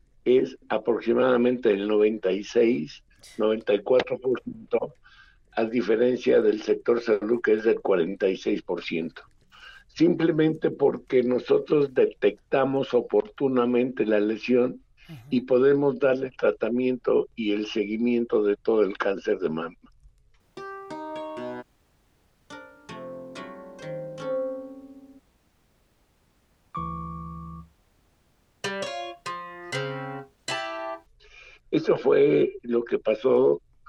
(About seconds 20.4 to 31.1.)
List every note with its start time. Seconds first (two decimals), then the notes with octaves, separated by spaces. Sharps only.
20.57 G4
20.90 D#4
21.16 C#5
21.37 B2
22.50 D4 A#4
22.89 C3 F3 A3
23.35 F#3 G3 A3 D4 E4 F4
23.79 D#3 C5
24.18 C4 C#4 A4
26.75 D2 E3 C#6 D6
28.64 G3
28.82 F4 C#5
29.26 F3
29.72 C#3 C4
30.48 E4 G4 A5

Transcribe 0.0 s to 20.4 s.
es aproximadamente el 96, 94%, a diferencia del sector salud que es del 46% simplemente porque nosotros detectamos oportunamente la lesión y podemos darle tratamiento y el seguimiento de todo el cáncer de mama.